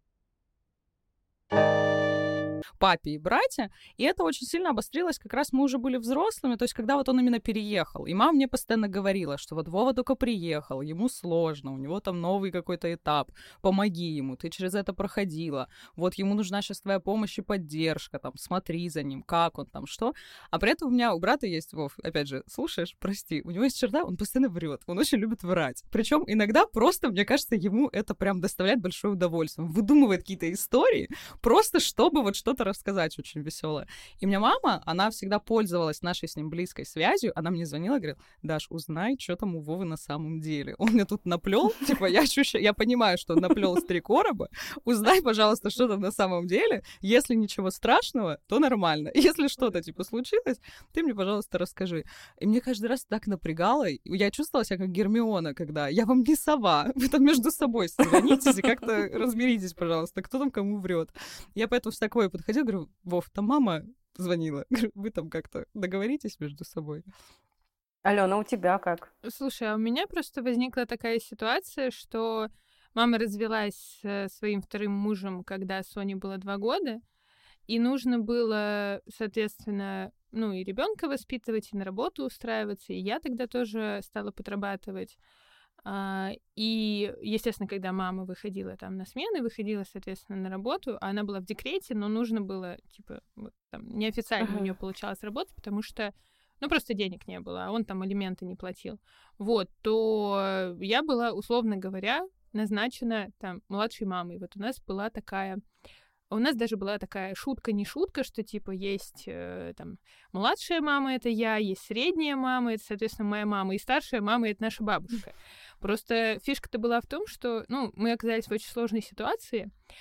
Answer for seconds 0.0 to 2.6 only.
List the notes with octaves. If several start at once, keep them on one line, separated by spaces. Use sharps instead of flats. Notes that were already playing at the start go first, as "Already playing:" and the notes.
G#2 D#3 D5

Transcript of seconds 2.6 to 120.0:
папе и брате. И это очень сильно обострилось, как раз мы уже были взрослыми. То есть когда вот он именно переехал. И мама мне постоянно говорила, что вот Вова только приехал, ему сложно, у него там новый какой-то этап. Помоги ему, ты через это проходила. Вот ему нужна сейчас твоя помощь и поддержка. Там смотри за ним, как он там, что. А при этом у меня у брата есть, Вов, опять же, слушаешь, прости, у него есть черта, он постоянно врет, он очень любит врать. Причем иногда просто, мне кажется, ему это прям доставляет большое удовольствие. Он выдумывает какие-то истории, просто чтобы вот что-то рассказать очень веселое. И у меня мама, она всегда пользовалась нашей с ним близкой связью, она мне звонила и говорила, Даш, узнай, что там у Вовы на самом деле. Он мне тут наплел, типа, я ощущаю, я понимаю, что он наплел с три короба, узнай, пожалуйста, что там на самом деле. Если ничего страшного, то нормально. Если что-то, типа, случилось, случилось, ты мне, пожалуйста, расскажи. И мне каждый раз так напрягало. Я чувствовала себя как Гермиона, когда я вам не сова, вы там между собой созвонитесь и как-то разберитесь, пожалуйста, кто там кому врет. Я поэтому с такой подходила, говорю, Вов, там мама звонила. Вы там как-то договоритесь между собой. Алена, у тебя как? Слушай, а у меня просто возникла такая ситуация, что мама развелась с своим вторым мужем, когда Соне было два года, и нужно было, соответственно, ну, и ребенка воспитывать, и на работу устраиваться. И я тогда тоже стала подрабатывать. А, и, естественно, когда мама выходила там на смены, выходила, соответственно, на работу, а она была в декрете, но нужно было, типа, вот, там, неофициально uh-huh. у нее получалось работать, потому что, ну, просто денег не было, а он там алименты не платил. Вот, то я была, условно говоря, назначена там младшей мамой. Вот у нас была такая у нас даже была такая шутка, не шутка, что типа есть э, там младшая мама это я, есть средняя мама, это, соответственно, моя мама, и старшая мама это наша бабушка. Просто фишка-то была в том, что, ну, мы оказались в очень сложной ситуации,